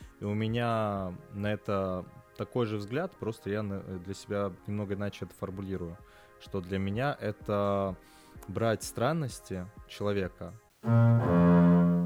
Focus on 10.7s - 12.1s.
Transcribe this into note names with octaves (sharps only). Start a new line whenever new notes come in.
A#2
F2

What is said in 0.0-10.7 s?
И у меня на это такой же взгляд, просто я для себя немного иначе это формулирую, что для меня это брать странности человека,